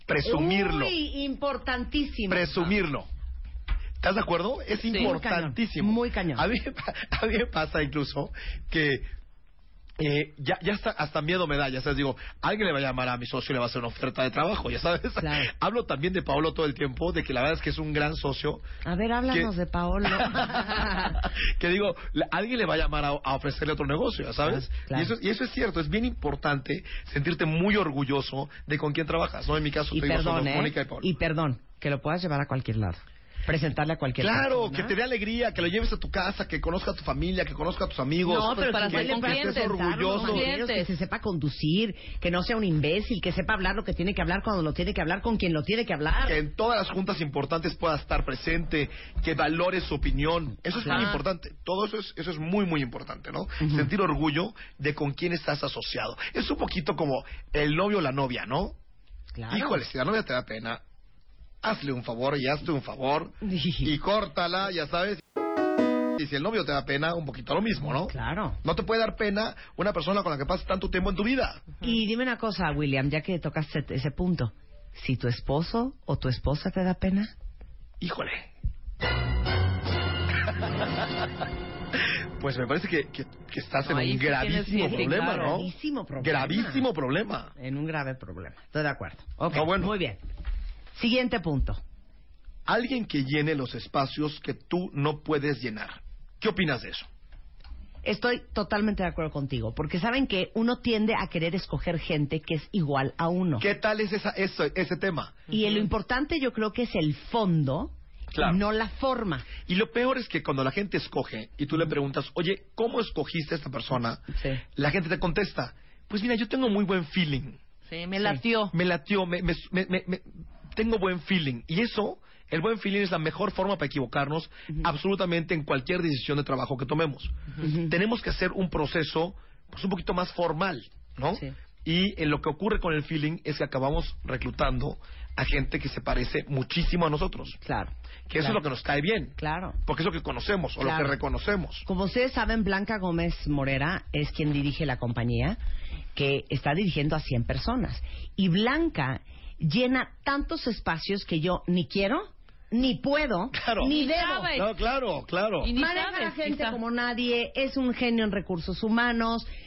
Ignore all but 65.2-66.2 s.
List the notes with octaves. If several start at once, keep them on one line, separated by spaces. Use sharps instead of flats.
E4 G#4
D#4 F#4
B3 D#4